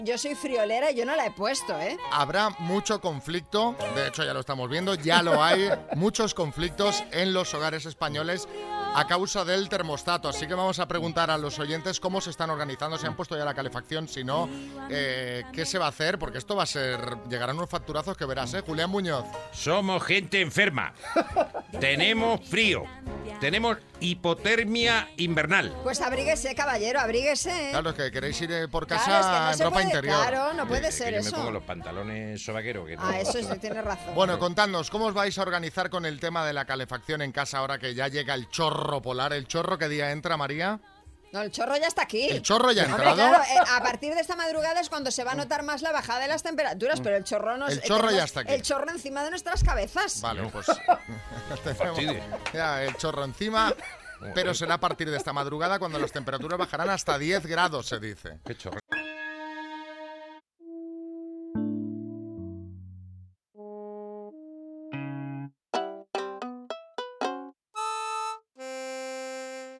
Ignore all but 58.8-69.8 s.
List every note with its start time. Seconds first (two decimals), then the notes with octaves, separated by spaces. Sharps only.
58.92 D#4 G#6 D#7 E7
60.61 E4
61.55 A2 A3 D4
62.38 F#2
63.57 G#3
64.31 D#4
64.93 C#3
65.74 G3 E4 F#5
66.15 G3 C4
66.42 B3
66.70 E5
66.98 B4
67.21 C#4 F#4 C5
67.76 A4 D#6 E6
68.58 C4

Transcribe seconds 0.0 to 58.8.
Yo soy friolera y yo no la he puesto, ¿eh? Habrá mucho conflicto, de hecho ya lo estamos viendo, ya lo hay, muchos conflictos en los hogares españoles a causa del termostato. Así que vamos a preguntar a los oyentes cómo se están organizando, si han puesto ya la calefacción, si no, eh, qué se va a hacer, porque esto va a ser. Llegarán unos facturazos que verás, ¿eh? Julián Muñoz. Somos gente enferma. Tenemos frío. Tenemos hipotermia invernal. Pues abríguese, caballero, abríguese. Claro, es que queréis ir eh, por Claro, casa es que no en ropa puede- interior. claro, no puede Que- ser que yo eso. me pongo los pantalones sobaqueros. Que no. Ah, eso sí, tienes razón. Bueno, contadnos, ¿cómo os vais a organizar con el tema de la calefacción en casa ahora que ya llega el chorro polar? ¿El chorro qué día entra, María? No, el chorro ya está aquí. ¿El chorro ya ha Hombre, entrado? claro, eh, a partir de esta madrugada es cuando se va a notar más la bajada de las temperaturas, pero el chorro no El eh, chorro ya está aquí. El chorro encima de nuestras cabezas. Vale, pues. ya el chorro encima. Pero será a partir de esta madrugada cuando las temperaturas bajarán hasta 10 grados, se dice. Qué O